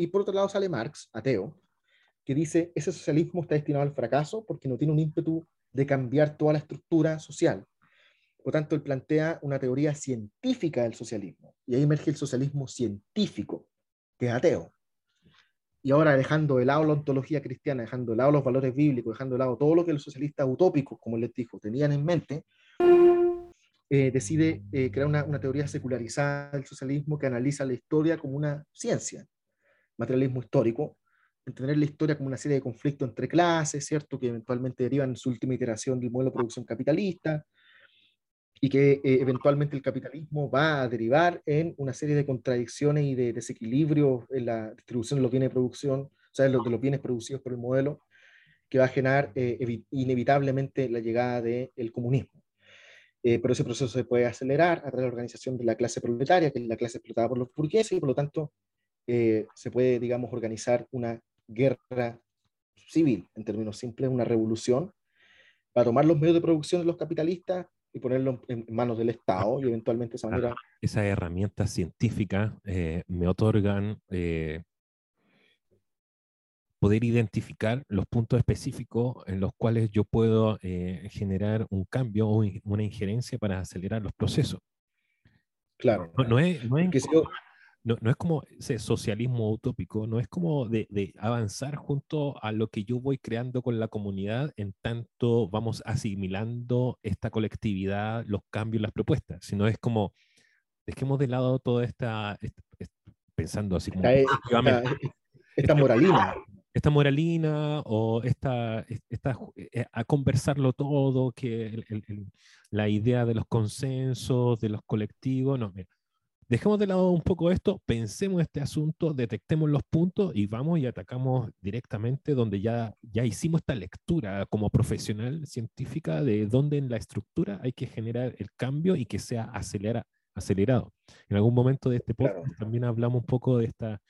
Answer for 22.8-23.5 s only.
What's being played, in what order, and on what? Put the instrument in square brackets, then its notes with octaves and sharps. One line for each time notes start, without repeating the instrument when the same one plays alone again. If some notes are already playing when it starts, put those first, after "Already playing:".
Already playing: [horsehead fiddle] F4